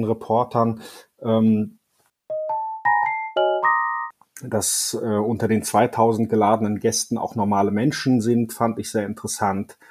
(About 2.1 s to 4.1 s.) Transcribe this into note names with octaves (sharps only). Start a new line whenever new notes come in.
D#5
A5
G#5 A#5 B5 A#6
A5 C7
F#4 C#5 D#5 G#5 F6 F#7
A#5 C6 D6 D#6 A#6